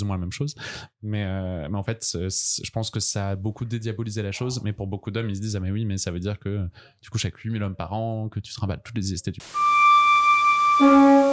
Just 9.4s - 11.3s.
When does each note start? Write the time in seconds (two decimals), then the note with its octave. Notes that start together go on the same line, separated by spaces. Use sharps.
9.57 D6
10.81 C#4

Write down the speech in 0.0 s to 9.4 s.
ou moins la même chose. Mais euh, mais en fait, je pense que ça a beaucoup dédiabolisé la chose. Mais pour beaucoup d'hommes, ils se disent ah mais oui, mais ça veut dire que tu couches avec 8000 hommes par an, que tu te trimbales toutes les IST du